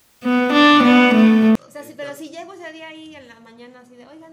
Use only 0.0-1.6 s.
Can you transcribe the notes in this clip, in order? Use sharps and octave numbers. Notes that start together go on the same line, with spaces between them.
B3
D4
B3
A3